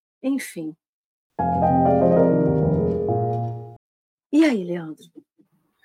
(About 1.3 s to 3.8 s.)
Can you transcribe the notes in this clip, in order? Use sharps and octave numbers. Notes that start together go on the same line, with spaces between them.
F1 F5 G#5
F1
D#5 G5
C3
G#3 D5 F5
F3 C5 D#5
D#5
C3 A#4 D5
D#3
D#2
F1
G#3
G#3
A#2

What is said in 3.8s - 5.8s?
e aí, Leandro?